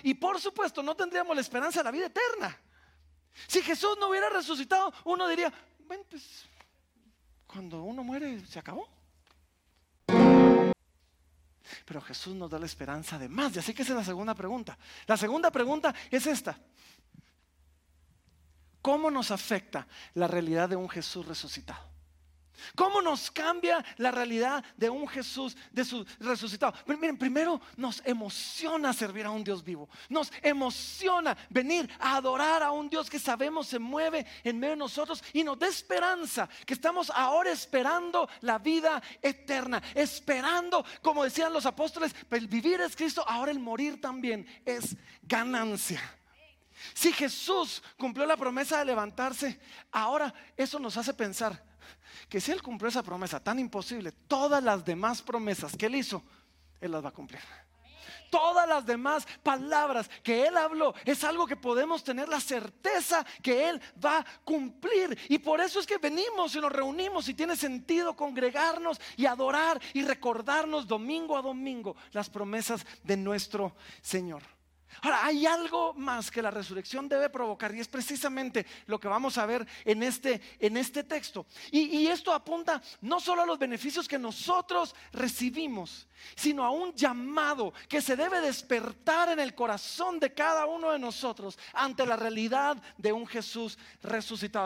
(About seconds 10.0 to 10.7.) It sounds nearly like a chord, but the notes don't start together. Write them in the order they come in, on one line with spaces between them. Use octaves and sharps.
F#3 A#3 D#3 C4